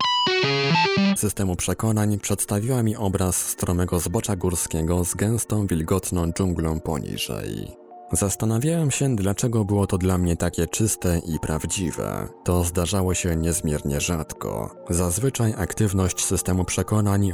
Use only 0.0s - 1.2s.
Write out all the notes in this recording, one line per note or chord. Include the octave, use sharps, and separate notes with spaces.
B5 C6
F#4
C#3 G#4
E3 A5
G4
G3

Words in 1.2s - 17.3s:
systemu przekonań przedstawiła mi obraz stromego zbocza górskiego z gęstą, wilgotną dżunglą poniżej. Zastanawiałem się, dlaczego było to dla mnie takie czyste i prawdziwe. To zdarzało się niezmiernie rzadko. Zazwyczaj aktywność systemu przekonań